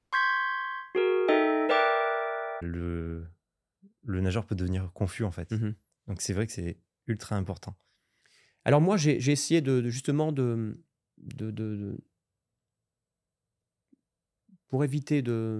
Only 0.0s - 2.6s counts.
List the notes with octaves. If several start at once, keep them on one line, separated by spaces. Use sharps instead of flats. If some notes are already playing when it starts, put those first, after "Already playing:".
C6 C#6 G6 G#6 B6
F#4 G#4 A#4
D#4 A4 D#5 E5 G5
A#4 B4 D5 E5 G5 D6